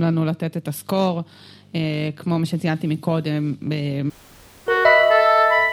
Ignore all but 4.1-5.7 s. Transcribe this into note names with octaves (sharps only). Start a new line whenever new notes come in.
F#4 A#4
D#5 E5 B5 E6
A4
B5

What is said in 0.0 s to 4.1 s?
לנו לתת את ה score. כמו מה שציינתי מקודם,